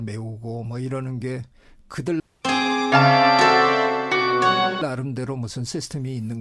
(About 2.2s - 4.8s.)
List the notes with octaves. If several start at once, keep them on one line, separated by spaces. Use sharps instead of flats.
C4 G#4 D6
C#3 C5 D5 E5 F5 A5 D6
F#4 A4
B2 F#4 D6
F#3 G3 C#5 F#5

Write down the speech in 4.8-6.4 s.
나름대로 무슨 시스템이 있는